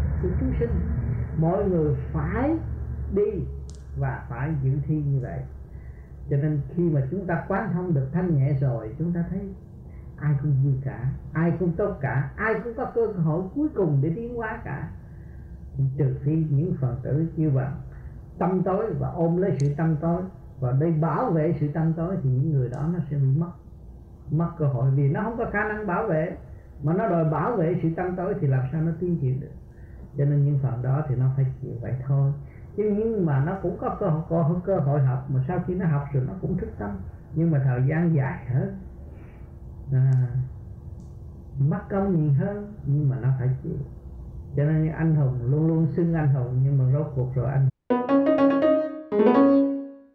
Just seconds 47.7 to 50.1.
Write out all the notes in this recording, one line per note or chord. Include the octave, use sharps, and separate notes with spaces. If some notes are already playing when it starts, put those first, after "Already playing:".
B3
C#4
D#4
C#4
C#4
D#4
G#3
A3
B3
C#4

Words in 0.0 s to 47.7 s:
của chúng sinh. Mọi người phải đi và phải giữ thi như vậy. Cho nên khi mà chúng ta quán thông được thanh nhẹ rồi chúng ta thấy ai cũng vui cả ai cũng tốt cả ai cũng có cơ hội cuối cùng để tiến hóa cả. Trừ khi những phần tử như vậy tâm tối và ôm lấy sự tâm tối và để bảo vệ sự tâm tối thì những người đó nó sẽ bị mất mất cơ hội. Vì nó không có khả năng bảo vệ mà nó đòi bảo vệ sự tâm tối thì làm sao nó tiến triển được? Cho nên những phần đó thì nó phải chịu vậy thôi. Chứ nhưng mà nó cũng có cơ hội, có cơ hội học mà sau khi nó học rồi nó cũng thức tâm. Nhưng mà thời gian dài hơn à, mất công nhiều hơn nhưng mà nó phải chịu cho nên anh hùng luôn luôn xưng anh hùng nhưng mà rốt cuộc rồi anh